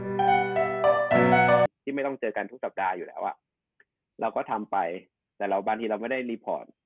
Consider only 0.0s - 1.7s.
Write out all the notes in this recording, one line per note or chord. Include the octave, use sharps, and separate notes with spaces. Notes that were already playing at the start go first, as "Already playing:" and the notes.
Already playing: B2 G3
G5
F#5
E5
D5
B2 F#3 E5
F#5
D5